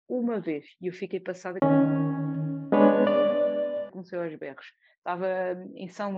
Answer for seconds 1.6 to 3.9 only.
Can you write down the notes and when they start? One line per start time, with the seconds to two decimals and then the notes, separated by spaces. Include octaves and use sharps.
1.62 D#3 C#4
2.72 G#3 B3 D4 B4 C#5
3.07 D5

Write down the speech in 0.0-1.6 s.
uma vez e eu fiquei passada